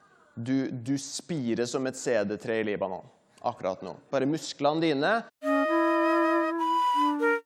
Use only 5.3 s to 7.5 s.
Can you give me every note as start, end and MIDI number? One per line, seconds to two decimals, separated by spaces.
5.43 5.63 61
5.43 6.50 75
5.68 6.69 64
6.59 7.09 83
6.95 7.32 62
7.20 7.35 70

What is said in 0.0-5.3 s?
Du, du spirer som et CD3 i Libanon akkurat nå. Bare musklene dine